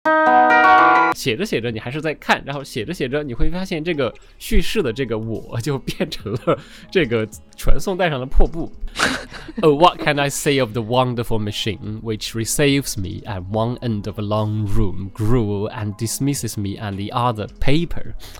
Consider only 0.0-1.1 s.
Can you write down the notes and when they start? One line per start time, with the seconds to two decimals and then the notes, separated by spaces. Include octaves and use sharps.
0.05 D#4
0.26 B3
0.50 A#4
0.64 F#4
0.78 E3
0.95 B5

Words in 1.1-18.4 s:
写着写着，你还是在看，然后写着写着，你会发现这个叙事的这个我就变成了这个传送带上的破布。Oh, what can I say of the wonderful machine which receives me at one end of a long room, gruel, and dismisses me at the other paper?